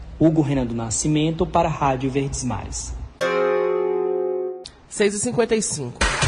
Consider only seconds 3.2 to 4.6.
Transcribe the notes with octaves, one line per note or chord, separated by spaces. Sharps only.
F3 C4 F#4 G#4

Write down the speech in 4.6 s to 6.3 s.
6h55.